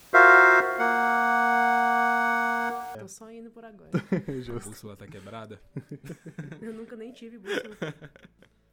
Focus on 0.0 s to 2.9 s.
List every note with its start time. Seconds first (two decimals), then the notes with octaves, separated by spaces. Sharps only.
0.14 F4 F#4 A#4 C5 E5 F5
0.79 A#3 F#5